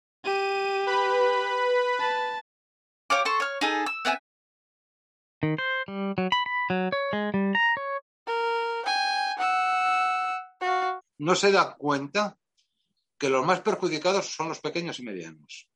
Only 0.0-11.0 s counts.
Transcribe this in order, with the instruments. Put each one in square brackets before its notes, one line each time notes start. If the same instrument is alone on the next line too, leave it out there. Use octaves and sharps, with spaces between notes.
[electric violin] G4 [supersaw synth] D#7
[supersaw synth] B4 B5
[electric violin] A5
[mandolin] G4 C#5 F5 D6
A4 C5 C#6
C#5 F6
D#4 G#4 A4
E6
B3 C4 E5 G#5
[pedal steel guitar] D#3
C5
G3
F#3
B5
B5
F#3
C#5
G#3
G3
A#5
C#5
[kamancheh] A#4
G5 G#5
F#5 E6
F#4 F5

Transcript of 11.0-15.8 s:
no se da cuenta que los más perjudicados son los pequeños y medianos.